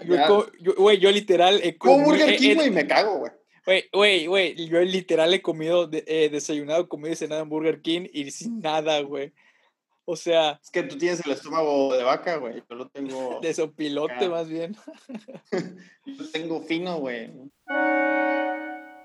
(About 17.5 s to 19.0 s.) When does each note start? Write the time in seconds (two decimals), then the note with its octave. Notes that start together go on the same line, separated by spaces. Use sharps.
17.70 C#4 D#4 D5 F#5